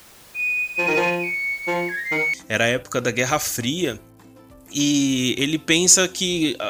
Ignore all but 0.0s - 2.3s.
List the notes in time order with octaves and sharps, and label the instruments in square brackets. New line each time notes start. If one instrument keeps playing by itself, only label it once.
[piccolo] D#7
[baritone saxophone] F3
D#3
F3
[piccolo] D#7
C#7
[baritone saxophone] F3
[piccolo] G#6
A#6
C7
[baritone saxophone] D#3 [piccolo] C#7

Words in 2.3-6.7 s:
Era a época da Guerra Fria e ele pensa que